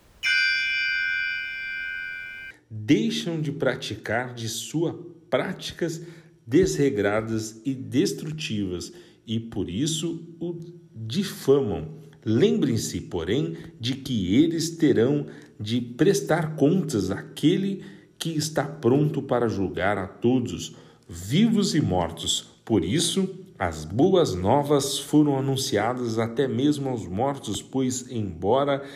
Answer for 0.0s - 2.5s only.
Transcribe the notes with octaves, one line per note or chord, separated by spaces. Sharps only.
F#6 G6 C7 D7 D#7 F#7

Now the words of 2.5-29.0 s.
deixam de praticar de suas práticas desregradas e destrutivas e por isso o difamam. Lembrem-se, porém, de que eles terão de prestar contas àquele que está pronto para julgar a todos, vivos e mortos. Por isso, as boas novas foram anunciadas até mesmo aos mortos, pois, embora